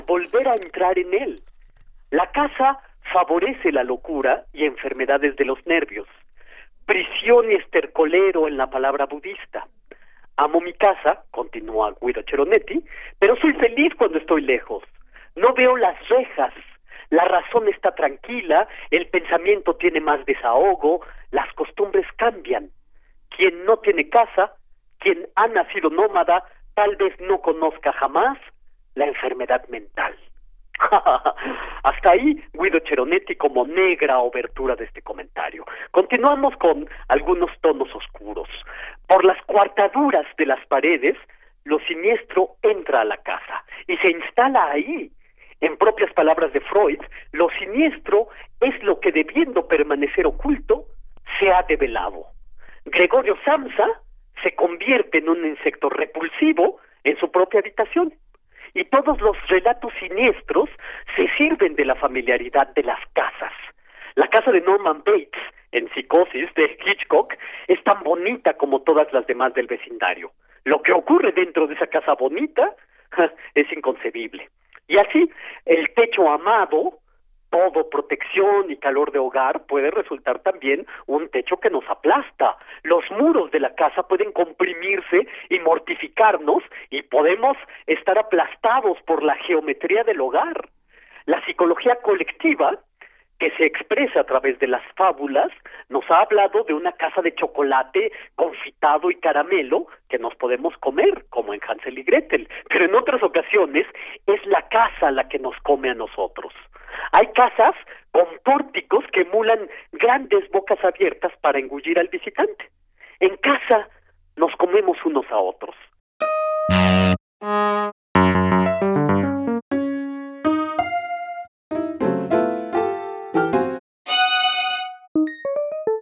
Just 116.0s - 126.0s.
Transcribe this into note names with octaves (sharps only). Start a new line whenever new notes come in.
D#5
F#2
G#3
F#2
F#2
F#2
E5
G3
D3
G2
C#4
A#3
C#4
D#4
F5
D#4 E4
C#3 F#3 A3 C4
A3 B3 E4 F4 E5
F4 G4 A4
E3 G4 A4 G5 F6
C4 F#4 F5 G#5
F#5 D#6 F#6
D#4
A#6
C#5
D5
D#5
A4